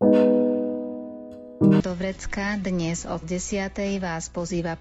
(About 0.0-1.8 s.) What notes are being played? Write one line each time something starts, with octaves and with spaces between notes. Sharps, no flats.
G#3 B3 D#4
D#3 G3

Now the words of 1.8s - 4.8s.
do Vrecka dnes od 10. vás pozýva